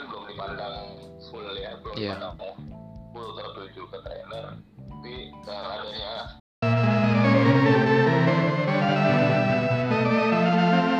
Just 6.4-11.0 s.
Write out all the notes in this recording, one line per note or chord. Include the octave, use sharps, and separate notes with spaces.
A#2 E5
E5
G#3
E5
A#2 D#5
D5
C#4 C#5
C5
C3 A#4
A#4
A3 A4
G4
C3 A4
E3 A#4
D3 C5
D3
G3 C#5
F5
D3
E5
B2
G3
B2
B2
A3 D#5
D5
A3
D#5
F3 E5
F5
A3
F5
C4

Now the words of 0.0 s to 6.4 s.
belum dipandang full ya belum Iya. dipandang full tertuju ke trainer tapi dengan adanya